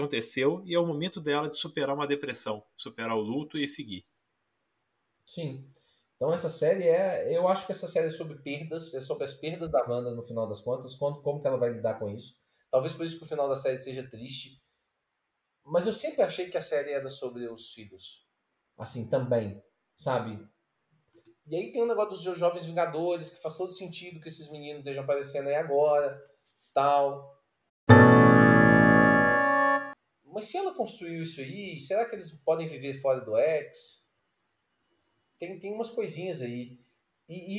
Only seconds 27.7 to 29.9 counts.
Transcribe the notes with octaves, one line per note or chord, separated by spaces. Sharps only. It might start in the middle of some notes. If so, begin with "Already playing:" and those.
A1 B2 C#4 A4 C#5 D5 A6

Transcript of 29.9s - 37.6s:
Mas se ela construiu isso aí, será que eles podem viver fora do X? Tem, tem umas coisinhas aí. E,